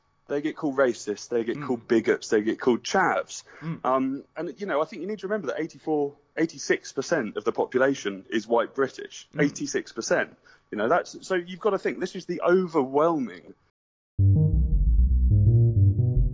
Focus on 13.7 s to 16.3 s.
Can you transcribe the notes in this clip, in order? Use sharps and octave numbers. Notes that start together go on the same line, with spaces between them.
G2
D#3
B1
F#1
A1
B1
B1
G#2
A#2
G2
B2
F#1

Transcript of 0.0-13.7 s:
they get called racists. they get called bigots, they get called chavs. Um, and, you know, I think you need to remember that 84, 86% of the population is white British. 86%. You know, that's, so you've got to think this is the overwhelming,